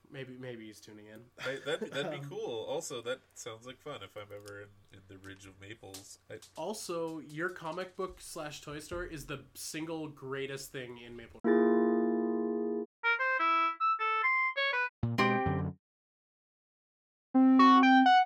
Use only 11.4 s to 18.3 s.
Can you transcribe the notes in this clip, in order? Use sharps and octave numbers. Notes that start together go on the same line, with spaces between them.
A#3 E4 F4 G#4 A6
A#4
C5
E4
E6
A4
C6
C#5
B4
A#2
B2 G#3 C4 G4 G5
F#2 D3
C4
F#4
G5
F#5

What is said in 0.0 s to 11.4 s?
Maybe maybe he's tuning in. I, that'd, that'd be cool. Also, that sounds like fun if I'm ever in, in the Ridge of Maples. I, Also, your comic book slash toy store is the single greatest thing in Maple